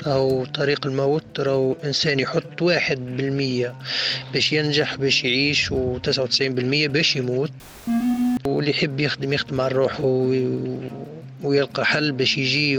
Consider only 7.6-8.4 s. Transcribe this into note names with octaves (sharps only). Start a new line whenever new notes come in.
A#3
B3
B3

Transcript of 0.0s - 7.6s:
راهو طريق الموت راهو إنسان يحط واحد بالمية باش ينجح باش يعيش وتسعة وتسعين بالمية باش يموت.